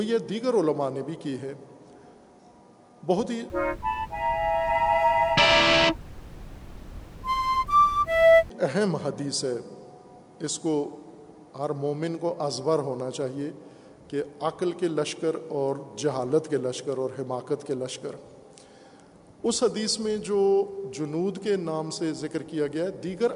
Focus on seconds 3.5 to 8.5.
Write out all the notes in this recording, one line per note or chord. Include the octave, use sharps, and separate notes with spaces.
D#4 F4 C#5
A5 B5
E5 G#5 A#5
E4 D5
C6
D6
E5